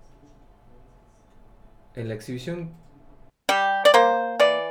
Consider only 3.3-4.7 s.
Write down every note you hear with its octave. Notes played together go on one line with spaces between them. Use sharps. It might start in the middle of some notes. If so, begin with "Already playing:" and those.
G3 G4
D5
A#3 C5
E3 D5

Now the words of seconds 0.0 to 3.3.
En la exhibición